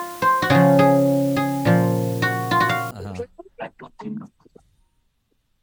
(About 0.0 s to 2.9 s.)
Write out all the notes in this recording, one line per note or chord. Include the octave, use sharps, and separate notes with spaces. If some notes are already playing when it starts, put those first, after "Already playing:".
Already playing: F4
C5
F#4
C#3 F3 G#4
G#4
G#4
A#2 F3
F#4
F4
F#4
F5